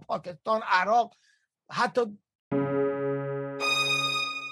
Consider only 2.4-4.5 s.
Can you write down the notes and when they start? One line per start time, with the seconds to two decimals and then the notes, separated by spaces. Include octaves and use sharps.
2.51 C#3
3.61 D#6